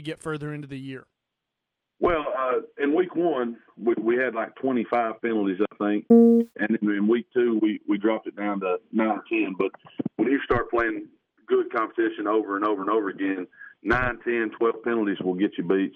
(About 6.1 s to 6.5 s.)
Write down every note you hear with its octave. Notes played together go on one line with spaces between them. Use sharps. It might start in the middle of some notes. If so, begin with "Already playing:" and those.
Already playing: A#3